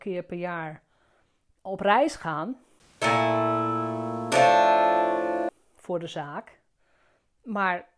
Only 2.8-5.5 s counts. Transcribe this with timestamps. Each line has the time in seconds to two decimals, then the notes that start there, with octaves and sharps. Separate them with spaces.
3.02 A#2 A3 E4
4.32 A2 F3 A3 D4